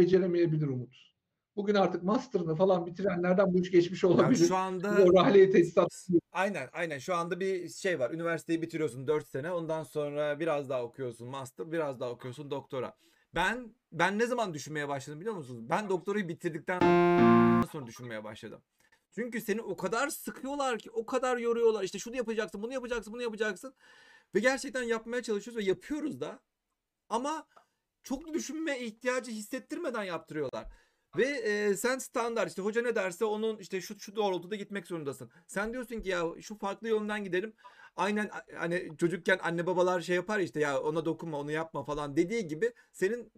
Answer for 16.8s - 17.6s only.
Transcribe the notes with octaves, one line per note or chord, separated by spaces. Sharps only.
F3
A#2